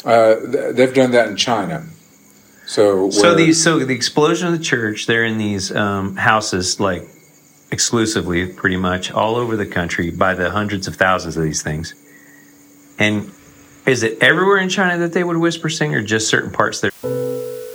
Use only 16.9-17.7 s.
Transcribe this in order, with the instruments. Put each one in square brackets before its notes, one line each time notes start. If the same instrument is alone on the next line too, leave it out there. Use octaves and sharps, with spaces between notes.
[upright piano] C3 A4 B4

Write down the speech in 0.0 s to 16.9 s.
uh, they've done that in China. So, So these, so the explosion of the church, they're in these um, houses, like exclusively, pretty much all over the country, by the hundreds of thousands of these things. And is it everywhere in China that they would whisper sing, or just certain parts that